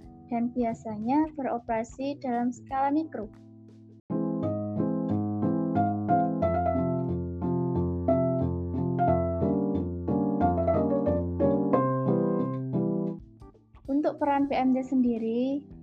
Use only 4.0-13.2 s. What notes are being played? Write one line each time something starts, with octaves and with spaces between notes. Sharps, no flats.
E3 G#3 C4
G#2 D#5
E3 G#3 C4
G#2
E3 G#3 C4
G#2 F5
E3 G#3 C4 F5
F2 E5
F5
E5
C3 F3
F2
C3 F3
F2
C3 F3 E5
F2
C3 F3
F5
F2 E5
D3 G3 A#3 C#4
F2
D3 G3 A#3 C#4
F2 F5
E5
E5
D3 G3 A#3 C#4 D#5
C#5
F2 D5
D3 G3 A#3 C#4 C#5
C3 C5
E3 G3 B3
C3
E3 G3 B3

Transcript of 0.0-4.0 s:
dan biasanya beroperasi dalam skala mikro.